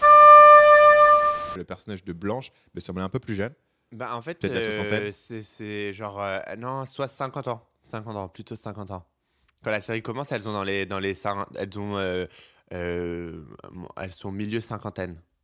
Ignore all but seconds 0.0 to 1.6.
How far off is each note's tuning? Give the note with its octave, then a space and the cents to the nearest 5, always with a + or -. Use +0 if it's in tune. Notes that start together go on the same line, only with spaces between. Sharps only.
D5 +25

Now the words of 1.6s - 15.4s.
Le personnage de Blanche me semblait un peu plus jeune. Bah, en fait, c'est- genre. non, soit 50 ans. 50 ans, plutôt 50 ans. Quand la série commence, elles ont dans les. Dans les elles, ont, elles sont milieu cinquantaine.